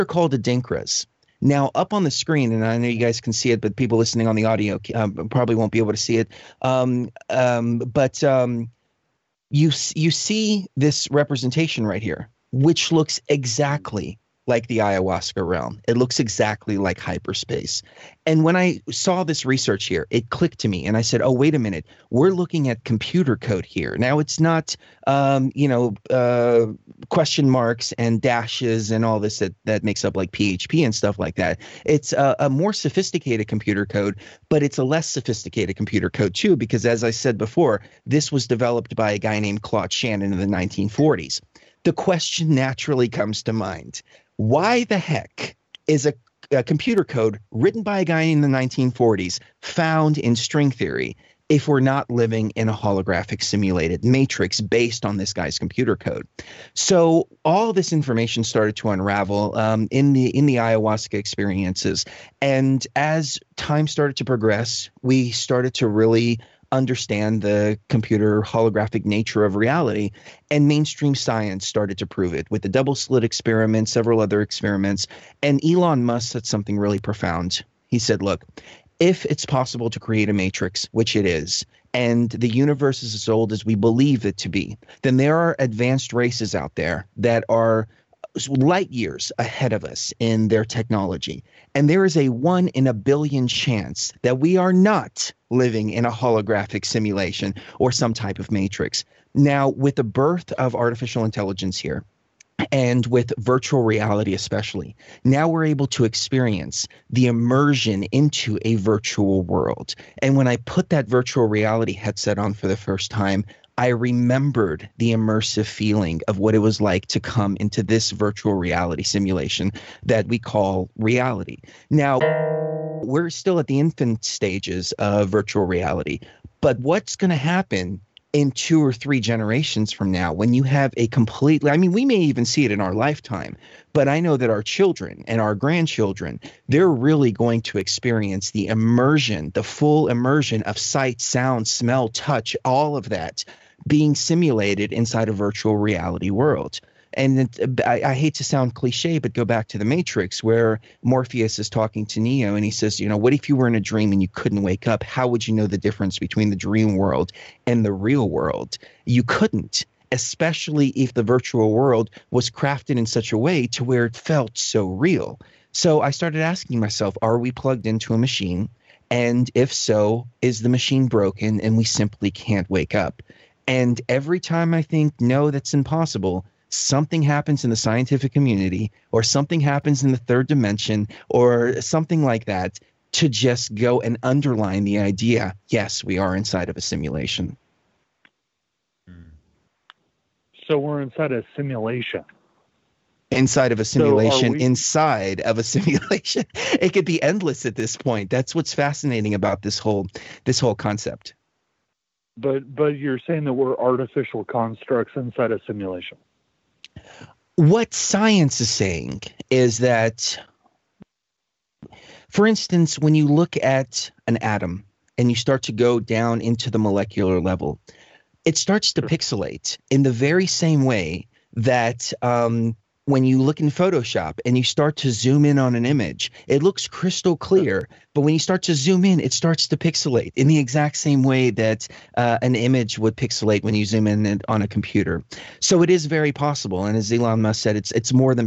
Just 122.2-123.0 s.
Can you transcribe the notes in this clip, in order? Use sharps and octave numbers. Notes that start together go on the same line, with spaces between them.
D#3 E3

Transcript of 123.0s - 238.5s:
we're still at the infant stages of virtual reality, but what's going to happen in two or three generations from now when you have a completely i mean we may even see it in our lifetime but i know that our children and our grandchildren they're really going to experience the immersion the full immersion of sight sound smell touch all of that being simulated inside a virtual reality world. And it, I, I, hate to sound cliche, but go back to the Matrix, where Morpheus is talking to Neo, and he says, "You know, what if you were in a dream and you couldn't wake up? How would you know the difference between the dream world and the real world? You couldn't." Especially if the virtual world was crafted in such a way to where it felt so real. So I started asking myself, are we plugged into a machine? And if so, is the machine broken and we simply can't wake up? And every time I think, no, that's impossible, something happens in the scientific community or something happens in the third dimension or something like that to just go and underline the idea yes, we are inside of a simulation. So we're inside a simulation. Inside of a simulation, we- inside of a simulation. It could be endless at this point. That's what's fascinating about this whole this whole concept. But but you're saying that we're artificial constructs inside a simulation. what science is saying is that for instance when you look at an atom and you start to go down into the molecular level it starts to pixelate in the very same way that um, when you look in photoshop and you start to zoom in on an image it looks crystal clear but when you start to zoom in it starts to pixelate in the exact same way that uh, an image would pixelate when you zoom in on a computer so it is very possible, and as Elon Musk said, it's it's more than